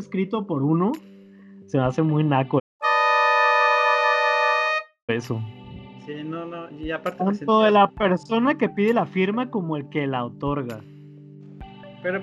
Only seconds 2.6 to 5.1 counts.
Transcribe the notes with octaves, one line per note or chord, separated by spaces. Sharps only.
B4 D5 D#5 A5